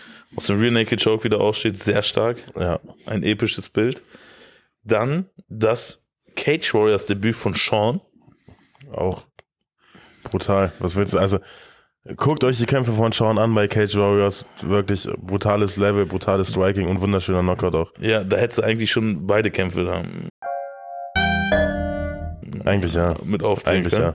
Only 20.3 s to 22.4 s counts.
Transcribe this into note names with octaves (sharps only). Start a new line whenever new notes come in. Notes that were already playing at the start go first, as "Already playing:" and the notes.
C#5 F5 G5
E2 G3 F5 G5
E1 D#2 D4 D#5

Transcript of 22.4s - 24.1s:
eigentlich, ja. mit aufzählen eigentlich, können.